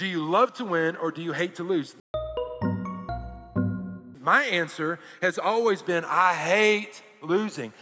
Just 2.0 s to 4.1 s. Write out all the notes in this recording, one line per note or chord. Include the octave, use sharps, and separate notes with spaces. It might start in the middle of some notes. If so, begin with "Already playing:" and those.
A#1 D#5
B4
G#2 F#3 B3 A#5
C#6
A#1 F5
G#2 F#3 B3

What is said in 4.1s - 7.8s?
My answer has always been I hate losing.